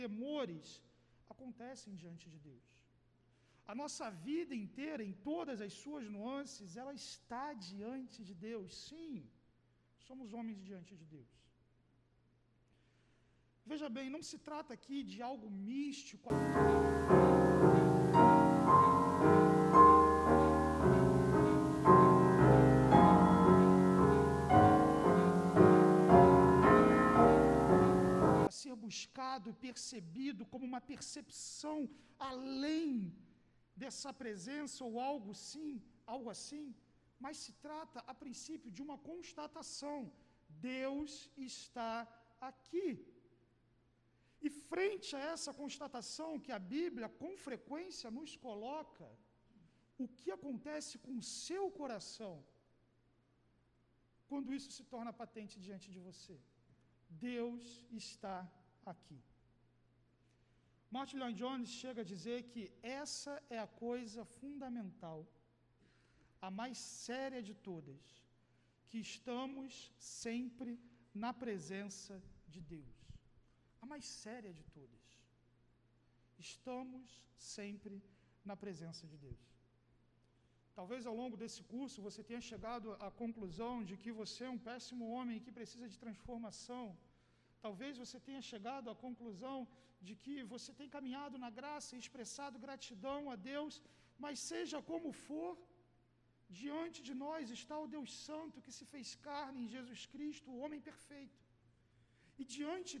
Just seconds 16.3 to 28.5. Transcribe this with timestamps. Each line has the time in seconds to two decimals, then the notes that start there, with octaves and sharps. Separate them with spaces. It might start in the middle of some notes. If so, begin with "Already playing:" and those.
Already playing: F2 C#3 G#3 D#4
16.55 D#2 C#3 G#3
17.08 D#2 C#3 F#3 C4 D#4
17.61 F2 C3 D#3 F#3
18.14 F#2 D#3 A#3 C#4 A#5
18.67 F#1 F2 C#3 C6
19.21 F#2 D#3 G#3
19.73 D#2 D#3 G#3 D#4 C6
20.26 D#2 D#3 A#3 C#4
20.80 C#2 C3 F#3
21.32 F2 C#3 G#3 D#4
21.85 F1 F2 C3 D#3 F#3 C6
22.38 C2 C3 D#3 G#3 C4
22.91 F#1 F#2 F3 A#3 D#4 G#5
23.45 F#2 C#3 F#3
23.97 D#2 C#3 G#3
24.50 G#1 G#2 D#3 A#3 C#4 F#5
25.03 F#2 F3 G#3
25.56 G#2 D#3 F#3 D#5
26.09 F1 D#2 C#3 F#3 C#4 F5
26.62 A#1 A#2 G#3 C4 D#4
27.15 C2 C3 D#3 A#3 C#4 F5
27.68 A#1 G#2 F#3 C#4
28.21 F1 F2 D#3 G#3 C4